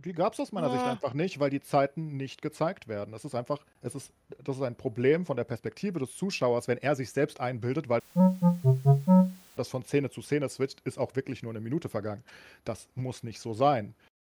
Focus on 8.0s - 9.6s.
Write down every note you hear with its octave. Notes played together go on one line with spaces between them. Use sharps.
F3
F#3
F3
C3
C#3
F#3